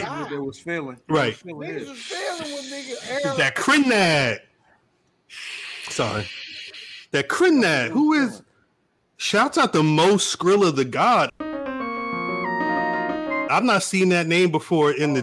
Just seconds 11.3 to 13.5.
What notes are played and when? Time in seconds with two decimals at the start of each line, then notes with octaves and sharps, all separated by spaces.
11.40 D#4
11.53 C#4
11.66 C4
11.80 A#3 C#6
11.96 C4
12.13 F3
12.28 F#3
12.45 A#3 A#5
12.60 D#4
12.69 F4
12.77 D#4
12.93 F4
13.09 D#4
13.26 C#4 C6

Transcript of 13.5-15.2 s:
I've not seen that name before in the oh.